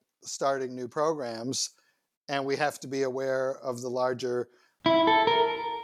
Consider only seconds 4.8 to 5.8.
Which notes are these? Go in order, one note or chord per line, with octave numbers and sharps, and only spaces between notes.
E4
A4
A#4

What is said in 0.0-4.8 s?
starting new programs, and we have to be aware of the larger